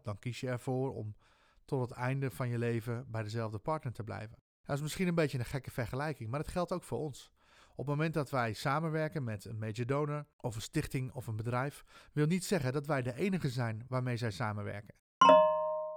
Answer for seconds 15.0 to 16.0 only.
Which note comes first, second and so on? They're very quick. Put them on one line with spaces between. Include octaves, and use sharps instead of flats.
C6 A#5 D#5